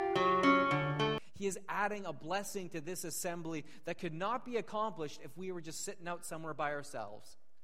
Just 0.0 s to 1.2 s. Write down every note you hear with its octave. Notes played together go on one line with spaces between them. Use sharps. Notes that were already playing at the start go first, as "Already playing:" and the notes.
Already playing: F4 G4
F#3
C#4
D3
A3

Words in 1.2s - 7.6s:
He is adding a blessing to this assembly that could not be accomplished if we were just sitting out somewhere by ourselves.